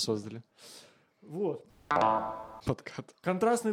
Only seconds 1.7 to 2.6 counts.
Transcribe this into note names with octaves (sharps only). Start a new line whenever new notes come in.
D3
F2
A2